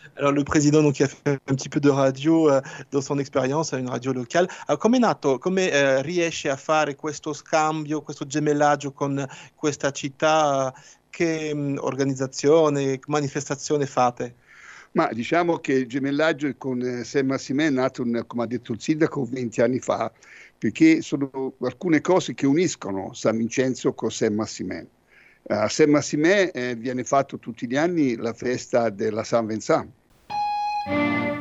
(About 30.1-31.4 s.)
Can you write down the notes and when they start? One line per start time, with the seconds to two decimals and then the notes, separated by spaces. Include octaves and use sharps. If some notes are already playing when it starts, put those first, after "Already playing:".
30.30 G#5
30.87 G2 A#2 D4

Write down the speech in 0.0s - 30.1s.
Alors, le président donc, a fait un petit peu de radio euh, dans son expérience à une radio locale. Alors, come è nato, come eh, riesce a fare questo scambio, questo gemellaggio con questa città? Che mh, organizzazione, che manifestazione fate? Ma diciamo che il gemellaggio con eh, San Massimè è nato, come ha detto il sindaco, 20 anni fa, perché sono alcune cose che uniscono San Vincenzo con San Massimè. A San Massimè eh, viene fatto tutti gli anni la festa della San Vincent,